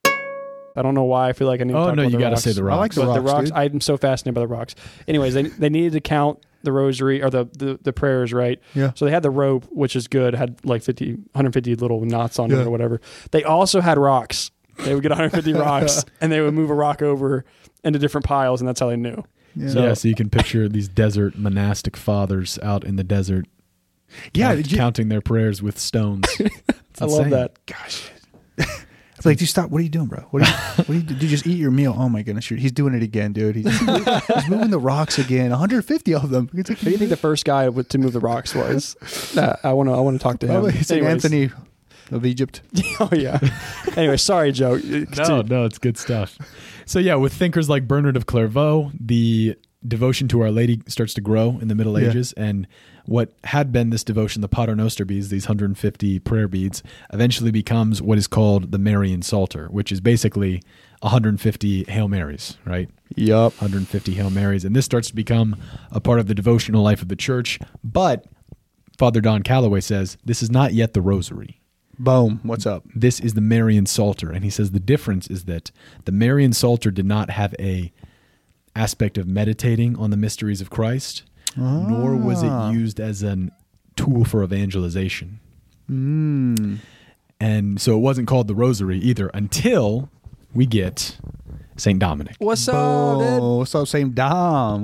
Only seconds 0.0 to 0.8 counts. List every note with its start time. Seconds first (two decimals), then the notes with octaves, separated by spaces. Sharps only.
0.05 C#5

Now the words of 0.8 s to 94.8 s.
I don't know why. I feel like I need. to Oh talk no, about you the got to rocks. say the rocks. I rocks. like the but the rocks, rocks, dude. I'm so fascinated by the rocks. Anyways, they they needed to count the rosary or the, the the prayers, right? Yeah. So they had the rope, which is good, had like 50, 150 little knots on Yeah. it or whatever. They also had rocks. They would get 150 rocks and they would move a rock over into different piles, and that's how they knew. Yeah. So, yeah, so you can picture these desert monastic fathers out in the desert, Yeah, count- you- counting their prayers with stones. It's I love that. Gosh. It's like, dude, stop. What are you doing, bro? What are you, what are you do? Dude, just eat your meal. Oh my goodness, he's doing it again, dude. He's, he's moving the rocks again. 150 of them. It's like, Who do you think the first guy to move the rocks was? Uh, I want to. I want to talk to him. Probably St. Anyways. Anthony of Egypt. oh yeah. anyway, sorry, Joe. No, no, it's good stuff. So yeah, with thinkers like Bernard of Clairvaux, the devotion to Our Lady starts to grow in the Middle Yeah. Ages, and what had been this devotion, the Pater Noster beads, these 150 prayer beads, eventually becomes what is called the Marian Psalter, which is basically 150 Hail Marys, right? Yup. 150 Hail Marys, and this starts to become a part of the devotional life of the church. But Father Don Calloway says this is not yet the Rosary Boom. What's up? this is the Marian Psalter, and he says the difference is that the Marian Psalter did not have a aspect of meditating on the mysteries of Christ, nor was Ah. it used as an tool for evangelization. Mm. And so it wasn't called the Rosary either until we get Saint Dominic. What's up, dude? Oh, what's up, Saint Dom?